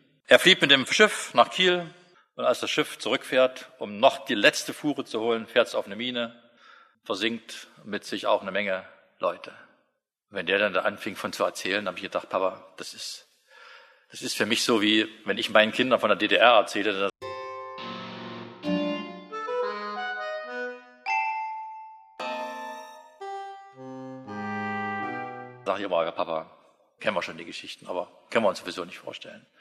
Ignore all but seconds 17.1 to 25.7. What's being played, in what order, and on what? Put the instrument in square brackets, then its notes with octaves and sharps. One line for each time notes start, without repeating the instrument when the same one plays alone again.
[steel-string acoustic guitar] G4 A4 C5
[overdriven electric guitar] A#2 F#3
[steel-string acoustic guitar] F#3 G#3 A3 [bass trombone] D4 [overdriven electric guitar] F4
[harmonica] A4
B4
G#3
F#5
D#5
B3
[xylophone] G5 A5 C7
[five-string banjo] A#3 C4 [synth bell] D#5 A#5 [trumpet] A5
[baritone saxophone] G4
C3
[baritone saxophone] G#2 [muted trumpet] G4
[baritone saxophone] B2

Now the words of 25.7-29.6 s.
sage ich immer, Papa, kennen wir schon die Geschichten, aber können wir uns sowieso nicht vorstellen.